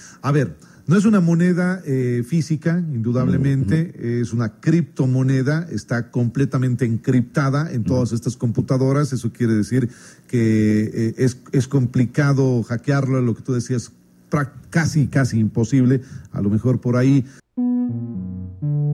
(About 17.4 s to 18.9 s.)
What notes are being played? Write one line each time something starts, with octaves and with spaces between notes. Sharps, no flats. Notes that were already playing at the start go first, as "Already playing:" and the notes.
B3
A#2
F#2
D3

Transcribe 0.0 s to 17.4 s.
a ver, no es una moneda eh, física, indudablemente, es una criptomoneda, está completamente encriptada en todas estas computadoras, eso quiere decir que eh, es, es complicado hackearlo, lo que tú decías, casi, casi imposible, a lo mejor por ahí